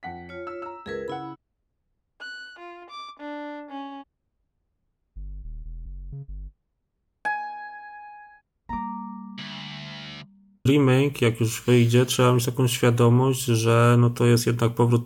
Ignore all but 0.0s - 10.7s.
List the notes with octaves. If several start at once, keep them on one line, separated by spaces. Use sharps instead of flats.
F2 F#5 B6
F4 C#5
E6
A#5 E6
C#2 G#4 A#4 B4 G#6
C#3 E4 F#5 B5
F#6
F4
D6
D4
C#4
G1
D#1
E1
F#1
C#3
G1
G#5
G3 A#3 A#5 D6
D2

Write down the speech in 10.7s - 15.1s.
remake, jak już wyjdzie, trzeba mieć taką świadomość, że no to jest jednak powrót